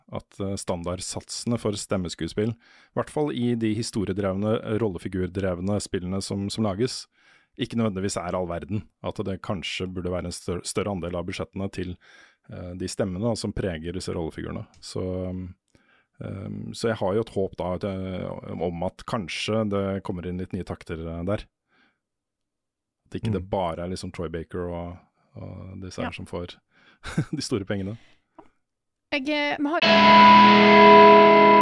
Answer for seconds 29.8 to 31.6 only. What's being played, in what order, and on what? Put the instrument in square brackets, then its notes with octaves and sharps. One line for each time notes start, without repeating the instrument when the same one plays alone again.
[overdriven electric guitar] G#3 E4